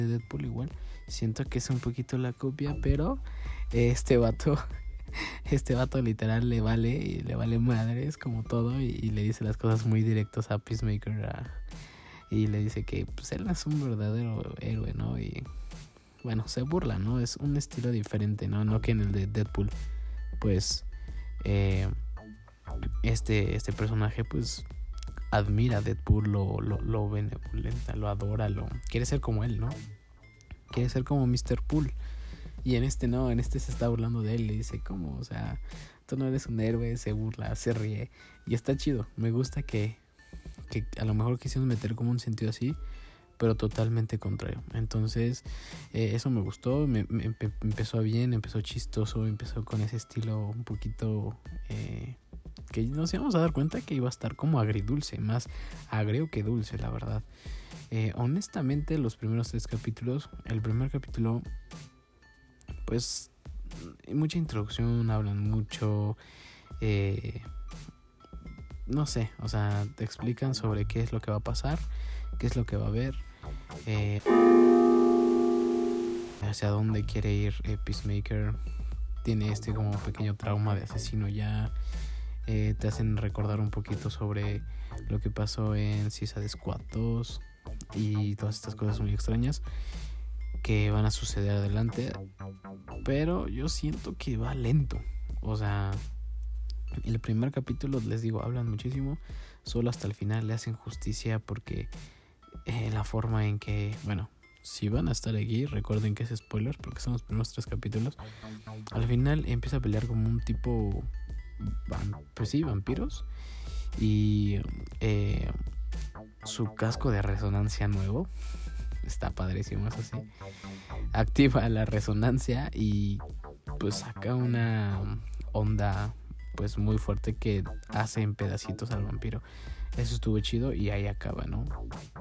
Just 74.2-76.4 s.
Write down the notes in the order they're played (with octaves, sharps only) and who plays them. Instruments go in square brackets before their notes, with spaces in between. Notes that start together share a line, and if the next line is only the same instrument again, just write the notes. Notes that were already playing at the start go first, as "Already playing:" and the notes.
[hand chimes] A3 B3 F4 G4 G#4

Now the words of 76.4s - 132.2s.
hacia dónde quiere ir Peacemaker. Tiene este como pequeño trauma de asesino ya. Eh, te hacen recordar un poquito sobre lo que pasó en Cisa de Squad 2 y todas estas cosas muy extrañas que van a suceder adelante. Pero yo siento que va lento. O sea, el primer capítulo, les digo, hablan muchísimo. Solo hasta el final le hacen justicia porque eh, la forma en que, bueno, si van a estar aquí, recuerden que es spoiler porque son los primeros tres capítulos. Al final empieza a pelear como un tipo pues sí, vampiros. Y eh, su casco de resonancia nuevo. Está padrísimo, eso sí. Activa la resonancia y pues saca una onda pues muy fuerte que hace en pedacitos al vampiro. Eso estuvo chido y ahí acaba, ¿no?